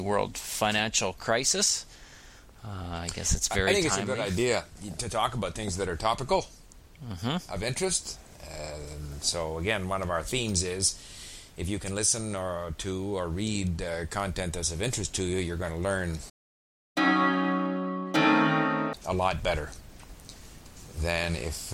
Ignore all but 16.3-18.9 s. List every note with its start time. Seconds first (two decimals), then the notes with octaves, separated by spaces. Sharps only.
16.97 F#3 C#4 D#4
18.14 D#3 A3 C4 C#4 D#4